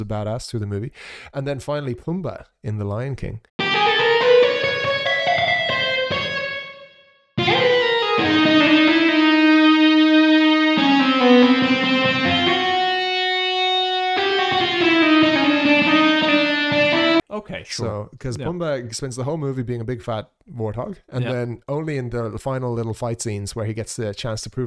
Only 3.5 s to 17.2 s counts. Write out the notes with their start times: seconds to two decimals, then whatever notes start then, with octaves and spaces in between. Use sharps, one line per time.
3.60 G4
3.74 G#4
3.87 A4
4.00 A#4
4.22 B4
4.43 C#5
4.64 C#5
4.85 C#5
5.06 E5
5.27 F5
5.39 F5
5.48 E5
5.70 C5
6.12 C#5
7.39 F4
7.53 C5
7.60 B4
7.82 A#4
8.02 G#4
8.19 E4
8.24 D#4
8.46 D#4
8.60 D4
8.67 D#4
8.88 E4
9.08 D#4
10.78 C#4
11.00 C4
11.21 B3
11.42 C4
11.62 C4
11.84 C4
12.06 C4
12.26 F4
12.47 F#4
14.17 G4
14.39 F#4
14.52 F#4
14.60 F4
14.81 E4
15.02 D#4
15.23 D#4
15.36 C#4
15.44 D4
15.66 D4
15.82 D4
15.87 D#4
16.22 D#4
16.29 D4
16.72 D4
16.92 E4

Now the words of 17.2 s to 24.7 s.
Okay, sure. So, because Yeah. Pumbaa spends the whole movie being a big fat warthog, and Yeah. then only in the final little fight scenes where he gets the chance to prove